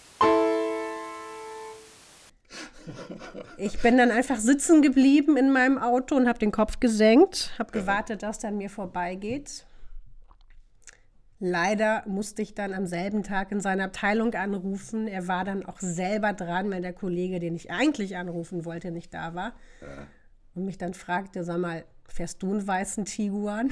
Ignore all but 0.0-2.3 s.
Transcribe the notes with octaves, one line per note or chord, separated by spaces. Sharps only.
E4 A4 C6